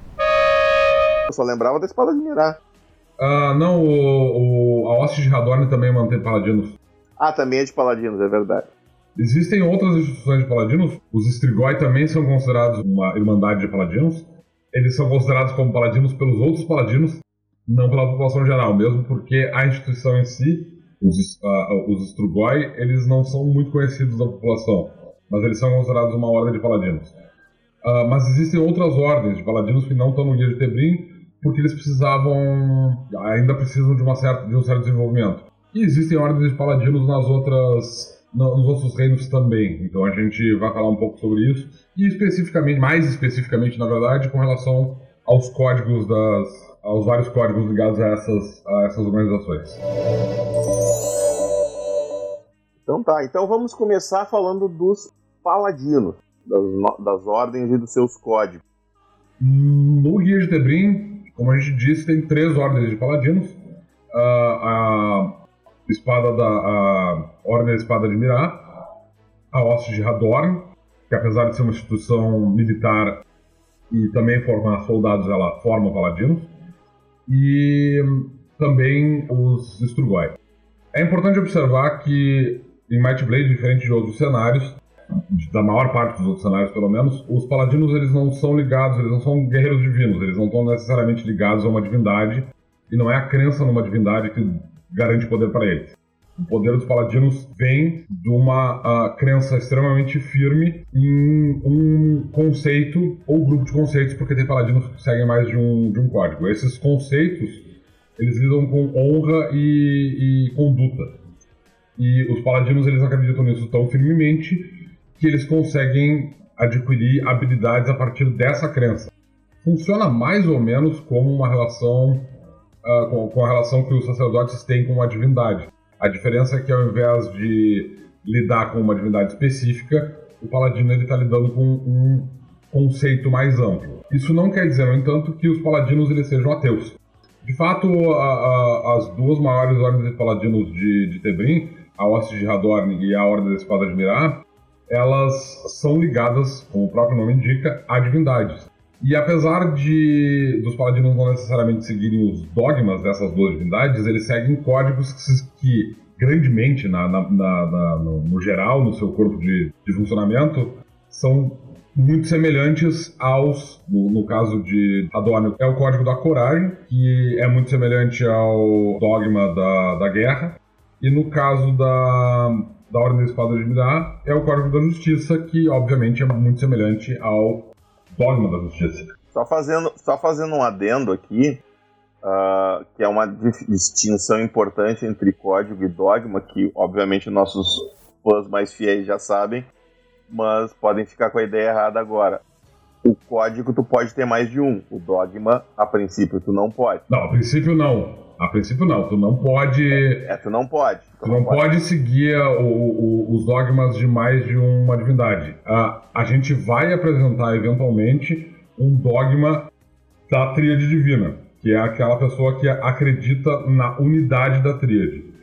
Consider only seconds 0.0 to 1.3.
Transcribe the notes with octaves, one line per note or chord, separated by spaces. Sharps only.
C#5 D#5